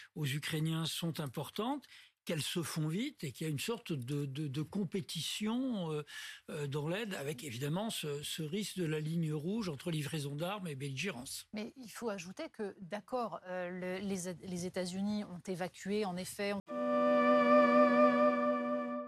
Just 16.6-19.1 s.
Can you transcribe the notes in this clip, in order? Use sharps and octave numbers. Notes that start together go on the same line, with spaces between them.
B3 D5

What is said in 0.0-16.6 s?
aux Ukrainiens sont importantes qu'elles se font vite et qu'il y a une sorte de, compétition euh, euh, dans l'aide, avec évidemment ce, risque de la ligne rouge entre livraison d'armes et belligérance. Mais il faut ajouter que, d'accord, euh, les, les États-Unis ont évacué, en effet, ont